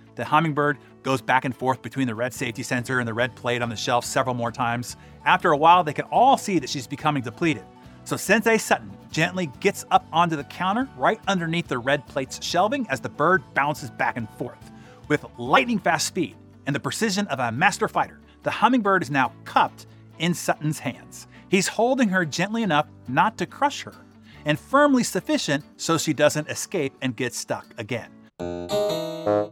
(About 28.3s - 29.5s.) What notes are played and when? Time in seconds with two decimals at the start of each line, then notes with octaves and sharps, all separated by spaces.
28.40 F2
28.69 G#3 D#4 G4
28.89 E3 D#4
29.26 G#2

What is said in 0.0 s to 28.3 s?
The hummingbird goes back and forth between the red safety sensor and the red plate on the shelf several more times. After a while, they can all see that she's becoming depleted. So Sensei Sutton gently gets up onto the counter right underneath the red plate's shelving as the bird bounces back and forth. With lightning fast speed and the precision of a master fighter, the hummingbird is now cupped in Sutton's hands. He's holding her gently enough not to crush her, and firmly sufficient so she doesn't escape and get stuck again.